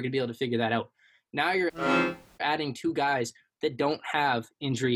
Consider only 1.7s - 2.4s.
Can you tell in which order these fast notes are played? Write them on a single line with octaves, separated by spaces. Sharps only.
E3 C#3 G#2 C4 F3